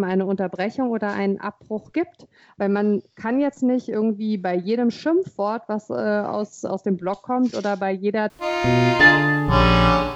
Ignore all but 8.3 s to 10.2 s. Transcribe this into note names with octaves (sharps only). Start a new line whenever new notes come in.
D#4 F4
B2
D3 G#4 A5
A#1 D3 G3 C#4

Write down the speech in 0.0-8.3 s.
eine Unterbrechung oder einen Abbruch gibt? Weil man kann jetzt nicht irgendwie bei jedem Schimpfwort, was äh, aus, aus dem Blog kommt oder bei jeder